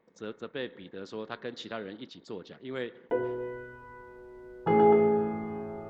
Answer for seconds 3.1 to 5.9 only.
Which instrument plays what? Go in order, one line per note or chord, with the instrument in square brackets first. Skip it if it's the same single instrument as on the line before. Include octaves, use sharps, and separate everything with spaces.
[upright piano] B2 B4
A2 E3 G#4
G#4
G#4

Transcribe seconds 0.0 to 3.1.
责责备彼得说，他跟其他人一起作假，因为